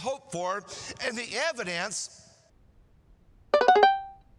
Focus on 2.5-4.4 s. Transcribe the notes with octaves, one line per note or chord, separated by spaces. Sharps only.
D5
B4
F#5
G#4
G5